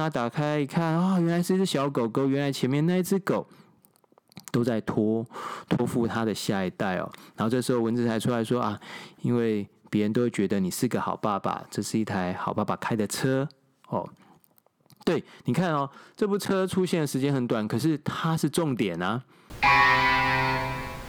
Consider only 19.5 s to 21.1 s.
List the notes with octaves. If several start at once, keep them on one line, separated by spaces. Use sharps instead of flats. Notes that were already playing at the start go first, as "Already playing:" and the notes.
C3 G#5 B5 C#6